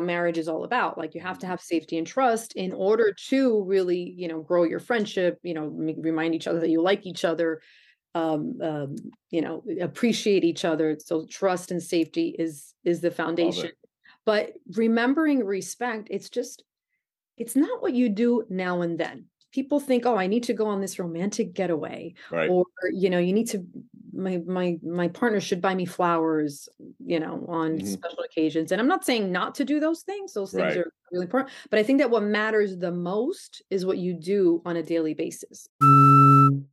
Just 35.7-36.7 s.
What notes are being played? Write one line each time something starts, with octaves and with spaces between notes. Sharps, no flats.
C#3 E6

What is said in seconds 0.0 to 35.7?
marriage is all about like you have to mm-hmm. have safety and trust in order to really you know grow your friendship you know remind each other that you like each other um, um you know appreciate each other so trust and safety is is the foundation but remembering respect it's just it's not what you do now and then. people think oh i need to go on this romantic getaway right. or you know you need to my my my partner should buy me flowers you know on mm-hmm. special occasions and i'm not saying not to do those things those things right. are really important but i think that what matters the most is what you do on a daily basis